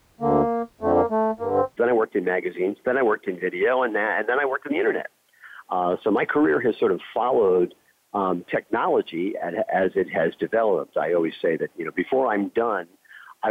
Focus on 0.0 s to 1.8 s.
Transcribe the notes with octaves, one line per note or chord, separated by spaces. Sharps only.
D2 D3 A#3
F2 D3 A3
A#3
A3
G2 D3 A#3
C4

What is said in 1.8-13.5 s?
then I worked in magazines, then I worked in video, and, that, and then I worked on the internet. Uh, so my career has sort of followed um, technology as it has developed. I always say that you know before I'm done, I